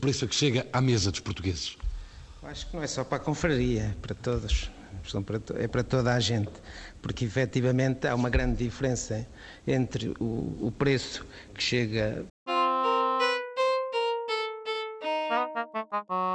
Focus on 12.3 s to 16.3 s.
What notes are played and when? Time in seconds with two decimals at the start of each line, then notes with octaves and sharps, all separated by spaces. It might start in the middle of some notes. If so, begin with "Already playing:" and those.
12.48 C4 F4
12.84 A#4
13.20 B4
13.57 C5
13.93 A#4
14.29 A4
14.66 A4
15.02 D#4
15.31 A#3
15.38 B3
15.56 A#3
15.75 A3
15.93 G#3
16.11 F#3